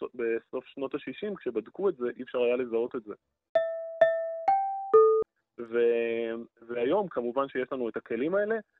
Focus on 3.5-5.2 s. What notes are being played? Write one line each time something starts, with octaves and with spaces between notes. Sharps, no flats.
E5
E5
G5
A4